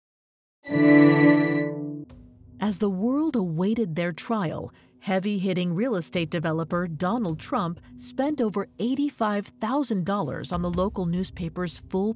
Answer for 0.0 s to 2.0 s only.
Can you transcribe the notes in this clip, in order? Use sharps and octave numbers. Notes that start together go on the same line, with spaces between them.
D3 E3 D4 B6